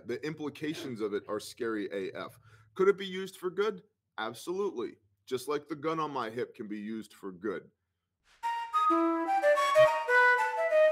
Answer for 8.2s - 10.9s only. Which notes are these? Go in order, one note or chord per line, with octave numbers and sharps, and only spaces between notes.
A#5
D#6
E4
G5
D5
C#6
D#5
A#5
B4
A5
E5
D#5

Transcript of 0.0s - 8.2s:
The implications of it are scary AF. Could it be used for good? Absolutely. Just like the gun on my hip can be used for good.